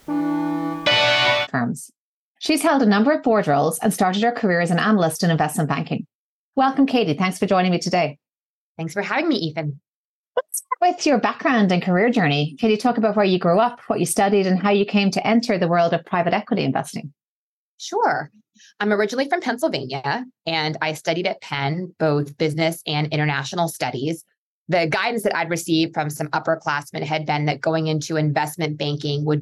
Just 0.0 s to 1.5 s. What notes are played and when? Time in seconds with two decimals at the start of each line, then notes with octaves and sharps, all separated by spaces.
0.08 E3 D4
0.87 F#4 B4 D5 E5 F#5 A5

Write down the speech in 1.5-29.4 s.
firms. She's held a number of board roles and started her career as an analyst in investment banking. Welcome, Katie. Thanks for joining me today. Thanks for having me, Aoife. Let's start with your background and career journey. Can you talk about where you grew up, what you studied, and how you came to enter the world of private equity investing? Sure. I'm originally from Pennsylvania and I studied at Penn, both business and international studies. The guidance that I'd received from some upperclassmen had been that going into investment banking would